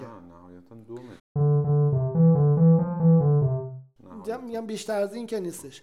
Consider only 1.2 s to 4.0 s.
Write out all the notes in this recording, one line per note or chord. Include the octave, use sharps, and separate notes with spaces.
D3
D3
C3
E3
D3
E3
F3
E3
D3
C3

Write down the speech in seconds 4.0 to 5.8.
متر میگم بیشتر از این که نیستش.